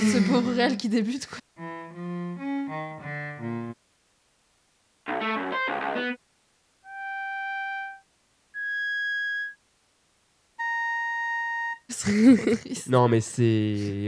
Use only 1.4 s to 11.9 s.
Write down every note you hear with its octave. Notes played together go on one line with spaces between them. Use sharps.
E3
F3
C#4
D#3
D3
A#2
B1
A3
F#2
C5
C#2
C#2
B3
G5
G#6
A#5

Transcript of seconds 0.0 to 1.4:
Ce pauvre Réal qui débute, quoi.